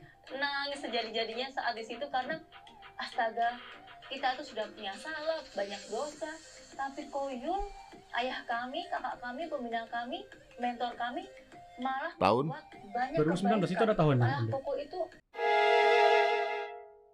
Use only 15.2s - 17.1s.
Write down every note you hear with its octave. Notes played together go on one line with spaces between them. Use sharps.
G#4 A#4 E5 F5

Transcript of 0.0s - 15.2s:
nangis sejadi-jadinya saat di situ karena astaga kita tuh sudah punya salah banyak dosa. Tapi koyul ayah kami kakak kami pembina kami mentor kami malah Tahun? membuat banyak 2019 itu ada tahunnya, malah koko itu